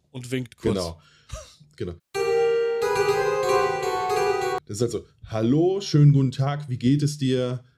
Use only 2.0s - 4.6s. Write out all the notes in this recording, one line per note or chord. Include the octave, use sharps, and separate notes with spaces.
G4 A#4
G#4 B4
G4
G#4
C5
F#4
G4 B4
F#4 A4
G#4
G4 B4
F#4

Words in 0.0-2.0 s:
Und winkt kurz. Genau. Genau.